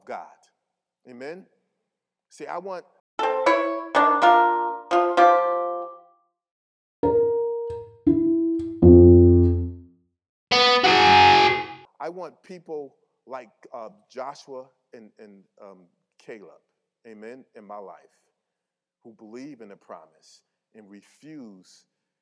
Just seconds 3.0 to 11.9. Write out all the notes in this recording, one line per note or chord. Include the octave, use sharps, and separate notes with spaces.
C4 A4
E4 C#5
D#3 D4
A#3 D4 F4 A#4
F3 F4
F3 F4 G4
A#4
E4
F2
B3
F#4 G#4